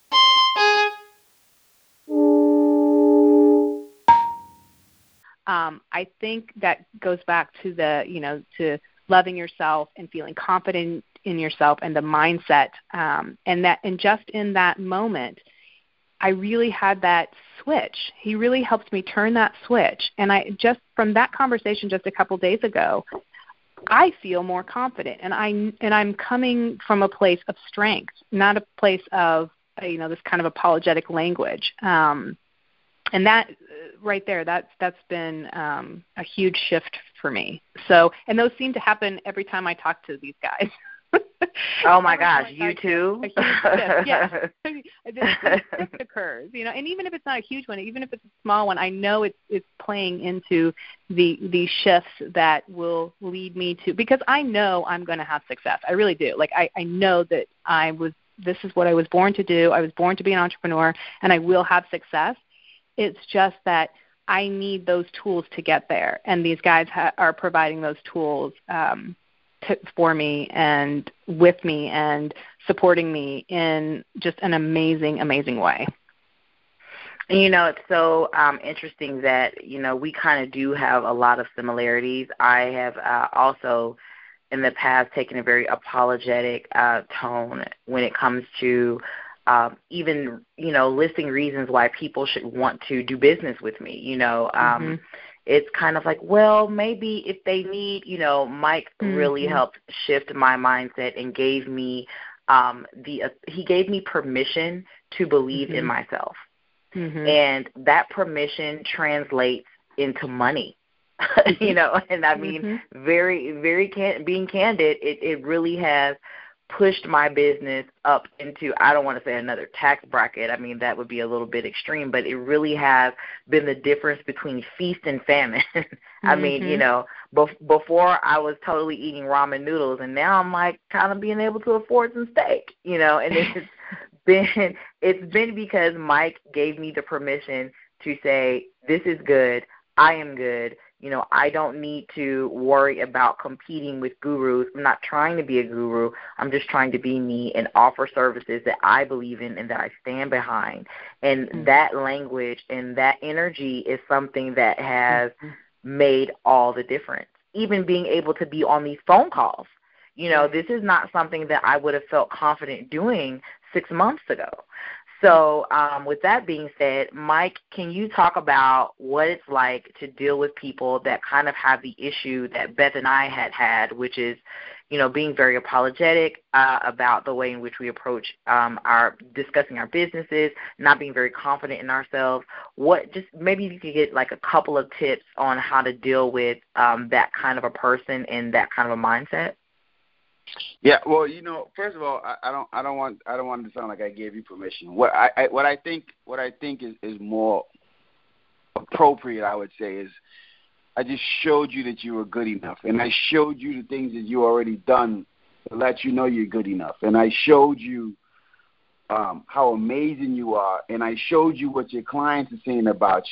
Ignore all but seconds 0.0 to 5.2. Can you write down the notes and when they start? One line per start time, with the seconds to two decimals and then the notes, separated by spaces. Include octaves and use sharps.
0.13 C6
0.57 G#4
2.11 D4 G#4
4.08 A#5